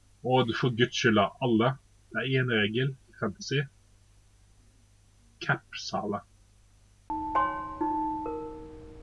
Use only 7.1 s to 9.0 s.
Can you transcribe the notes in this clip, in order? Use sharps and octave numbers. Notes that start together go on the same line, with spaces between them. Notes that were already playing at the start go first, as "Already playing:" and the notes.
Already playing: D#4
C#5 G#5 C6
D#4
A#4